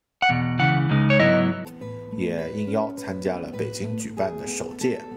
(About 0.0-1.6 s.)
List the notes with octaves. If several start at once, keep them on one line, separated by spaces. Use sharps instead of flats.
F#5
E2 B2
C#2 C#3 E3 F#5
C#2 C#3 G#3 D#4
C#5
G#2 F#3 B3 E4 D#5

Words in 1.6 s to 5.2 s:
也应邀参加了北京举办的首届。